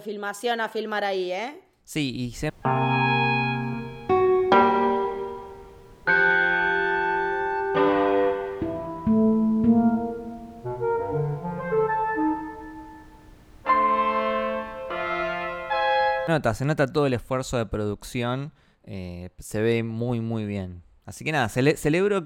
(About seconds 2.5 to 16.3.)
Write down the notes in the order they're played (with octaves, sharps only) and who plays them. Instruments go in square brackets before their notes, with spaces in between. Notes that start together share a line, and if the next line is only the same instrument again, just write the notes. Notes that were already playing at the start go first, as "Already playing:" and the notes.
[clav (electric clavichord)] C3 [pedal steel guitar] A#3 A#4 A5 [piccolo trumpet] G#5
[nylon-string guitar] F#4
[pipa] G3 [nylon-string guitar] A#3 G4
[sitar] F3 [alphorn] G4 [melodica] A5 [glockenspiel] F#6 G6 C#7
[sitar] G2 D4
[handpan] E4
A3
A#3
[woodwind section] B2
A#4
G2
D3
F3
C5
A4
A5
D#4
[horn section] A3 C5 [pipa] D4 D5 C6
[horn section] F3 F4 E5 [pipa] D5
[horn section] C5 E5 G#5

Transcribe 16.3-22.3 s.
nota, se nota todo el esfuerzo de producción, eh, se ve muy, muy bien. Así que nada, celebro